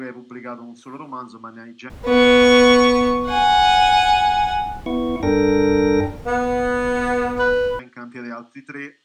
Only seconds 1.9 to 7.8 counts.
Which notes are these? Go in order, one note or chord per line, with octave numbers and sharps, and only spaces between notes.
B3 C#6
F#5 G#5
B3 E4 C#6
G2 D4 A4 A#4 G5 A#6
B3
B4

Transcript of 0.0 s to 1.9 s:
che hai pubblicato un solo romanzo, ma ne hai già